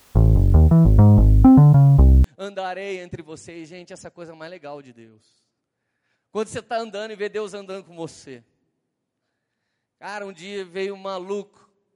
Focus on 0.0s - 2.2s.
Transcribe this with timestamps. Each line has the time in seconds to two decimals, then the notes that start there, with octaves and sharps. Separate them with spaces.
0.15 A1
0.36 F#1
0.54 D#2
0.71 E3
0.85 G#1
0.99 G#2
1.17 G#1
1.44 C4
1.57 D3
1.74 C#3
1.98 C2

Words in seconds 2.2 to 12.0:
Andarei entre vocês, gente, essa coisa mais legal de Deus. Quando você está andando e vê Deus andando com você. Cara, um dia veio um maluco,